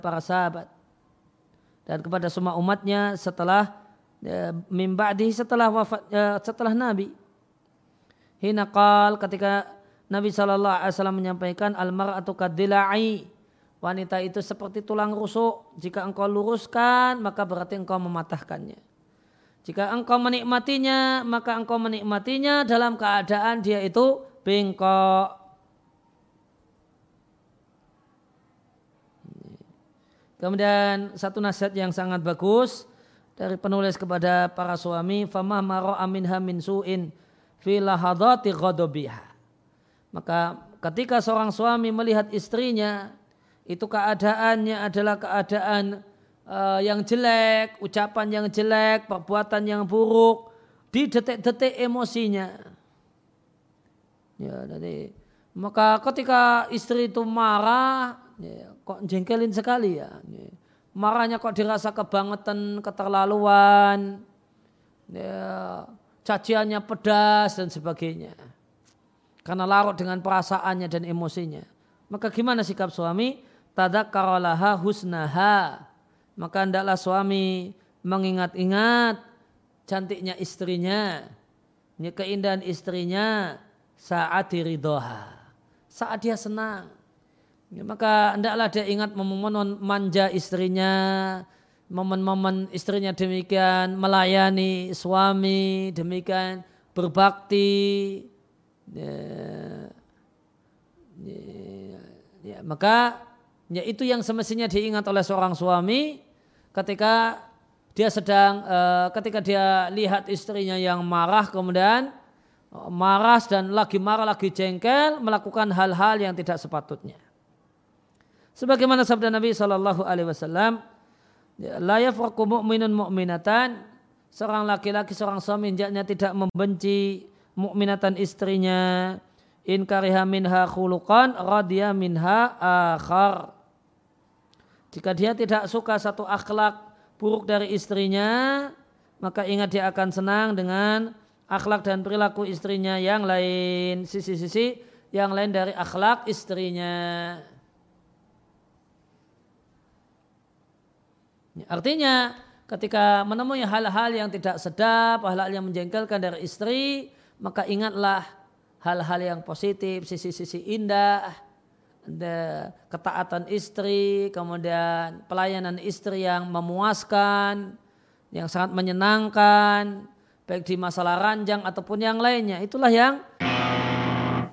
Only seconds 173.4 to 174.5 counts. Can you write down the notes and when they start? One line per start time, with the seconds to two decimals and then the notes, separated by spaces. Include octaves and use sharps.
173.41 F2 B2